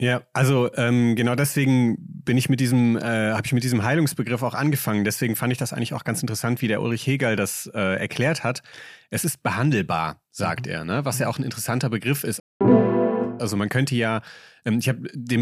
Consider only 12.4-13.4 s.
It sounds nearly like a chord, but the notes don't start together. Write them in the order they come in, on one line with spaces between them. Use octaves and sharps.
G3 A#2 B3 A3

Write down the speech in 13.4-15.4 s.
Also man könnte ja, ähm, ich habe den